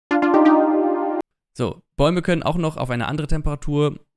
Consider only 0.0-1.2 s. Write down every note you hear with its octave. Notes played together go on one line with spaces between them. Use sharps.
D4 F4
D4 F4
D#4 G4
D#4 G4